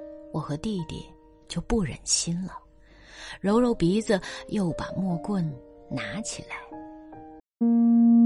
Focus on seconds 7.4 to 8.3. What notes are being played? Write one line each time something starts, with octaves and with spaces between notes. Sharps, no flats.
A#3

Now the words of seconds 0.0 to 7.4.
我和弟弟就不忍心了，揉揉鼻子，又把木棍拿起来。